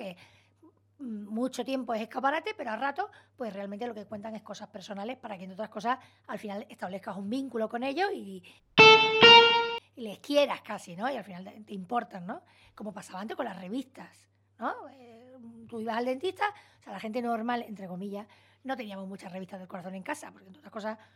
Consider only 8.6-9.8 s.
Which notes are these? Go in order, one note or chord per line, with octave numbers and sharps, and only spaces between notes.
A4
A#4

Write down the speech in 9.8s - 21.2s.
les quieras casi, ¿no? Y al final te, te, importan, ¿no? Como pasaba antes con las revistas, ¿no? Eh, tú ibas al dentista, o sea, la gente normal, entre comillas, no teníamos muchas revistas del corazón en casa, porque entre otras cosas,